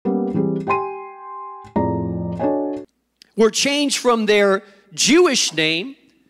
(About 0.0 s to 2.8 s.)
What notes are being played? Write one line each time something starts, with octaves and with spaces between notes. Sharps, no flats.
G3 A#3 B3 C#4
E3 G3 C4 G#4
G4 G5 G#5 C6 D#7
F2 A2 F3 G#4 D5 A#5
D4 F#4 A4 C#5 D#5 G#5